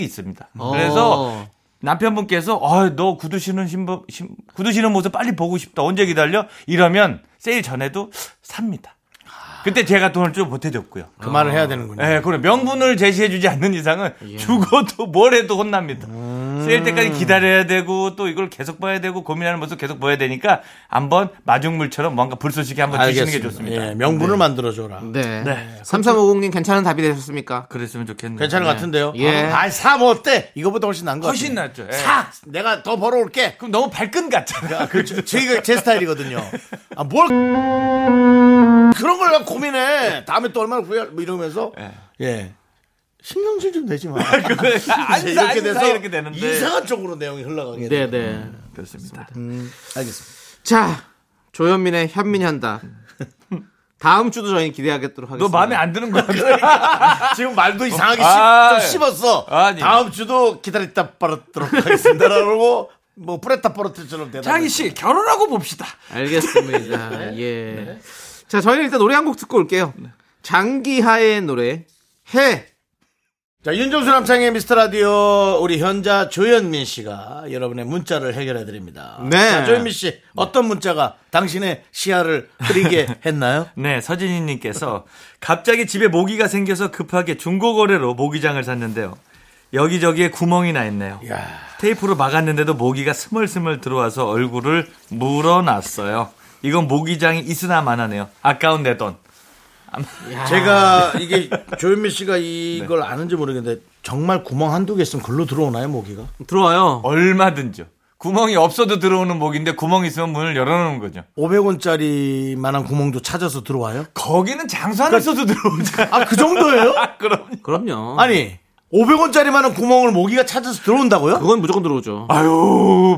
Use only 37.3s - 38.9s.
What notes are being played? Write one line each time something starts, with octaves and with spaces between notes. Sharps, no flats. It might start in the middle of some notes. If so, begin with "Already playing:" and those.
Already playing: B3
C4
B3
A#3